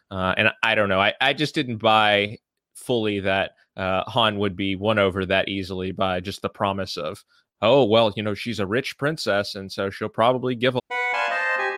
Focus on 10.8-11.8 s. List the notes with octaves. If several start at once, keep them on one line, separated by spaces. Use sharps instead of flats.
B4 F#5
D5 F5 G#5 A5 C6
C5 D#5 A5
G4 G#5